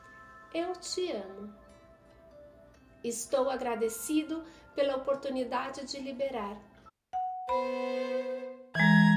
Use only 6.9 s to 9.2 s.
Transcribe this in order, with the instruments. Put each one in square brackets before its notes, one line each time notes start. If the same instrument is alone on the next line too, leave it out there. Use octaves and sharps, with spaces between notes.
[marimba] F#5
[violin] B3 C5 [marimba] B5
[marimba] E3 G#3 [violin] A#5 G#6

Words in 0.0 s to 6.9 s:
eu te amo. Estou agradecido pela oportunidade de liberar